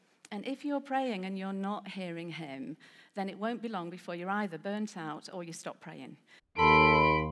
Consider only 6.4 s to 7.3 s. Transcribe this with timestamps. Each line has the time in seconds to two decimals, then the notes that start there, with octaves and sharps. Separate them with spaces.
6.59 D#2 A4 B5 C6 D7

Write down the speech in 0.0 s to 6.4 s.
And if you're praying and you're not hearing him, then it won't be long before you're either burnt out or you stop praying.